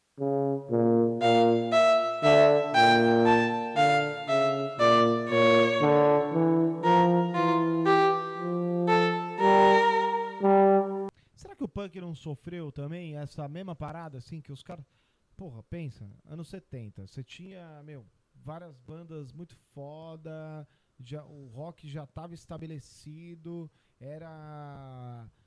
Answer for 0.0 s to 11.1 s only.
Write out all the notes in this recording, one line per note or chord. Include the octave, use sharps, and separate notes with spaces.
C#3
A#2
A#2 F5
E5
D3 E5
A#2 G5
A5
D3 F5
C#3 E5
A#2 D5
A#2 C#5
D3
E3
F3 A#4
E3 F4
G4
F3
A4
G3 A#4
G3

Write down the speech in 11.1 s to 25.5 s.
Será que o punk não sofreu também essa mesma parada, assim, que os caras. Porra, pensa, anos 70, você tinha, meu, várias bandas muito foda, já, o rock já tava estabelecido, era.